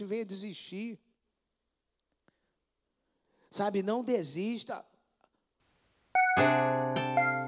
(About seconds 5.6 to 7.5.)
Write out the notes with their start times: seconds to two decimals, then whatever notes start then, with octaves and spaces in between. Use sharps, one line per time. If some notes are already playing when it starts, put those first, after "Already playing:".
6.15 F#5
6.37 C3 D4 G#4
6.96 A4 G5
7.17 F5